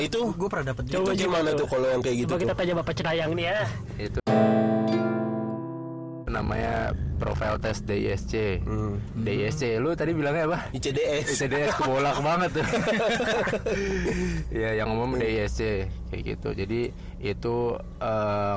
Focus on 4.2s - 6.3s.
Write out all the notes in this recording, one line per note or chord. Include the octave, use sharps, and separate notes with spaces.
A2 C3 E3 G#3
F4 D6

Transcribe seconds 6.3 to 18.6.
namanya profile test DISC DISC lu tadi bilangnya apa? ICDS. ICDS kebolak banget tuh. Ya yang umum DISC kayak gitu. Jadi itu eh,